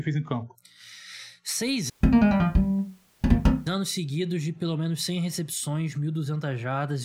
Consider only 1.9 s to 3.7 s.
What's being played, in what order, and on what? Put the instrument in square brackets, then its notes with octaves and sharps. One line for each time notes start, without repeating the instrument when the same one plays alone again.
[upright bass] C4
A#3
G#3
G3
F3
G3
C4
A#3
C4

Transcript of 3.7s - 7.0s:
anos seguidos de pelo menos 100 recepções, 1.200 jardas